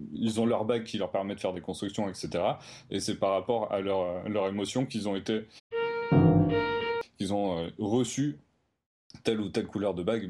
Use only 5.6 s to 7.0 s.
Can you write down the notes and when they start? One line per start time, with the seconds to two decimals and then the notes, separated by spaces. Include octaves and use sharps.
5.73 A#4
6.12 G#1 G2 E3
6.51 A#4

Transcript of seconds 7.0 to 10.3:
qu'ils ont euh, reçu telle ou telle couleur de bague.